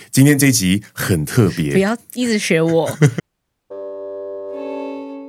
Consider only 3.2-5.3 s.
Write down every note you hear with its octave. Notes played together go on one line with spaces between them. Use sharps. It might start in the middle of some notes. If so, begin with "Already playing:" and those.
G2
C#4 A4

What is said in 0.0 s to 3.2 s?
今天这一集很特别，不要一直学我，